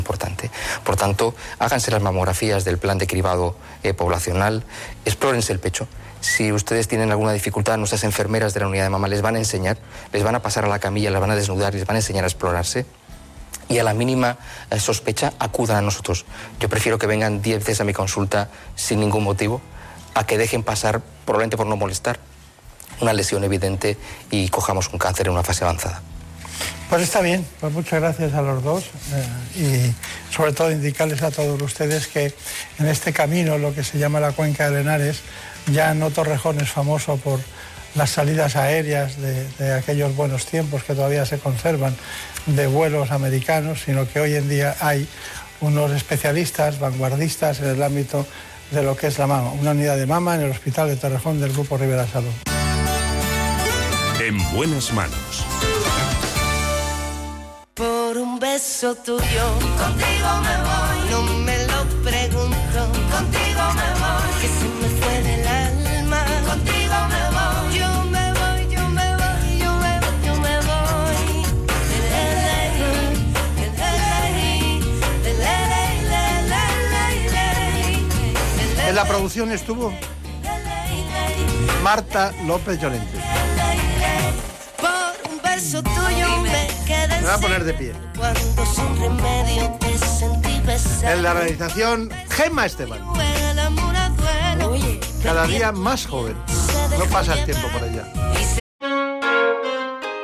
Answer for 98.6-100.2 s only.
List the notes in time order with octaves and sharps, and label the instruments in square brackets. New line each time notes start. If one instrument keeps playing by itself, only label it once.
[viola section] C#4 C#5
[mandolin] A#3 F4 A#4 [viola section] C#4 C#5
[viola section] C4 C5
[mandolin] D#4 G#4 C5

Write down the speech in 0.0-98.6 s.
importante. Por tanto, háganse las mamografías del plan de cribado eh, poblacional, explórense el pecho. Si ustedes tienen alguna dificultad, nuestras enfermeras de la unidad de mama les van a enseñar, les van a pasar a la camilla, les van a desnudar, les van a enseñar a explorarse y a la mínima eh, sospecha acudan a nosotros. Yo prefiero que vengan 10 veces a mi consulta sin ningún motivo a que dejen pasar, probablemente por no molestar, una lesión evidente y cojamos un cáncer en una fase avanzada. Pues está bien, pues muchas gracias a los dos eh, y sobre todo indicarles a todos ustedes que en este camino, lo que se llama la cuenca de Henares, ya no Torrejón es famoso por las salidas aéreas de, de aquellos buenos tiempos que todavía se conservan de vuelos americanos, sino que hoy en día hay unos especialistas, vanguardistas en el ámbito de lo que es la mama, una unidad de mama en el Hospital de Torrejón del Grupo Rivera Salud. En buenas manos. Beso tuyo, contigo me voy. No me lo pregunto, contigo me voy. Que se me fue del alma, contigo me voy. Yo me voy, yo me voy, yo me voy, yo me voy. En la producción estuvo Marta López Llorente. Por un beso tuyo me voy a poner de pie. En la realización, Gemma Esteban. Cada día más joven. No pasa el tiempo por ella.